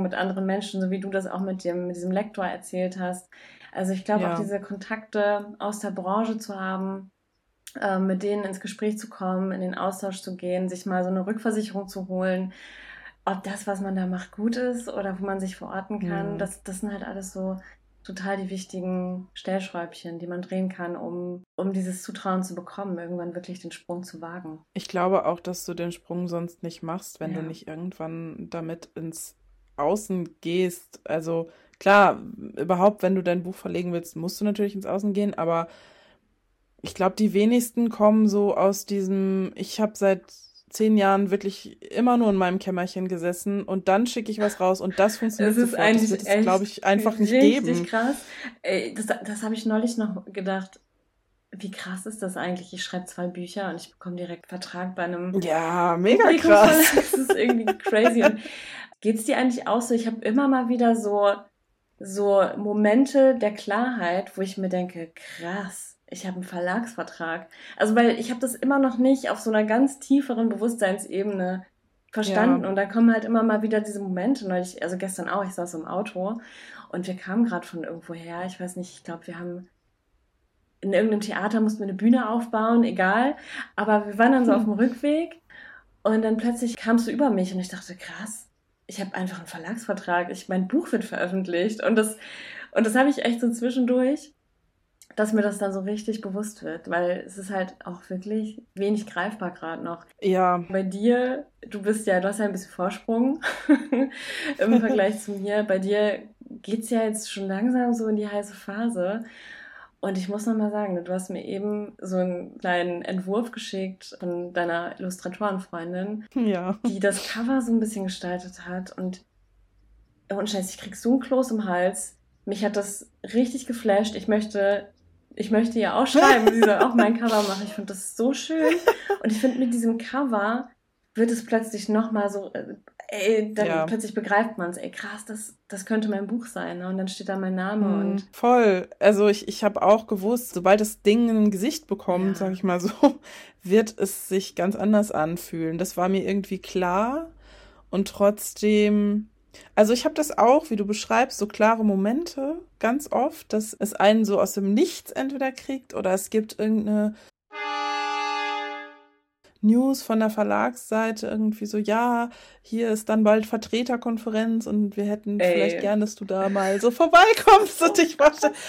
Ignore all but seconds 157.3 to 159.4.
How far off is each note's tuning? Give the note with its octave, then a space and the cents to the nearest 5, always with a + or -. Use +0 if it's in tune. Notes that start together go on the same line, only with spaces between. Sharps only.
D4 +0 G#4 +0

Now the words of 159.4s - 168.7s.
News von der Verlagsseite irgendwie so, ja, hier ist dann bald Vertreterkonferenz und wir hätten Ey. vielleicht gern, dass du da mal so vorbeikommst und dich vorstellst.